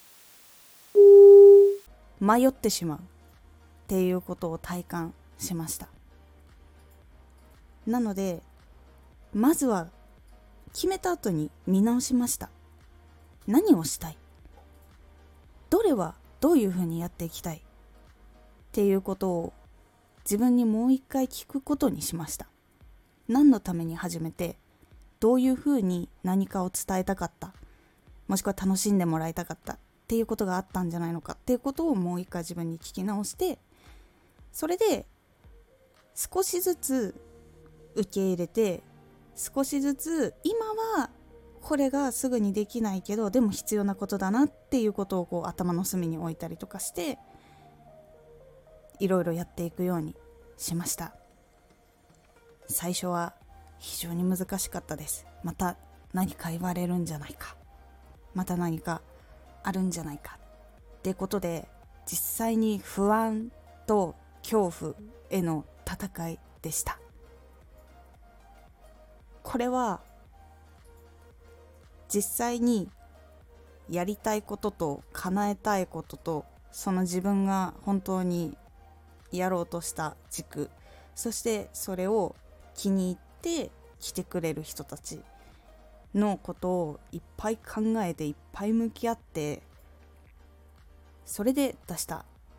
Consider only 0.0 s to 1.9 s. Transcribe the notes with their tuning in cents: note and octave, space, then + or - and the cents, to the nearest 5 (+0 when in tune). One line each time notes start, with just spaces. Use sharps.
G4 +35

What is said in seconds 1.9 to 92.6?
迷ってしまうっていうことを体感しました。なのでまずは決めた後に見直しました。何をしたい？どれはどういうふうにやっていきたい？っていうことを自分にもう一回聞くことにしました。何のために始めてどういうふうに何かを伝えたかったもしくは楽しんでもらいたかったっていうことがあったんじゃないのかっていうことをもう一回自分に聞き直してそれで少しずつ受け入れて少しずつ今はこれがすぐにできないけどでも必要なことだなっていうことをこう頭の隅に置いたりとかしていろいろやっていくようにしました。最初は非常に難しかったです。また何か言われるんじゃないか。また何かあるんじゃないか。ってことで実際に不安と恐怖への戦いでした。これは実際にやりたいことと叶えたいこととその自分が本当にやろうとした軸。そしてそれを気に入って来てくれる人たちのことをいっぱい考えていっぱい向き合ってそれで出した